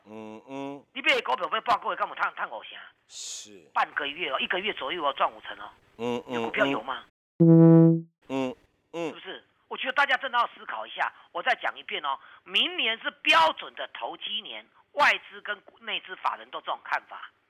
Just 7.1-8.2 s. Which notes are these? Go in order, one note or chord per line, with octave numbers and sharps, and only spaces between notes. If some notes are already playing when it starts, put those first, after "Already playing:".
E3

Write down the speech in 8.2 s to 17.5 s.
嗯嗯，是不是？我觉得大家真的要思考一下，我再讲一遍哦，明年是标准的投机年，外资跟内资法人都这种看法，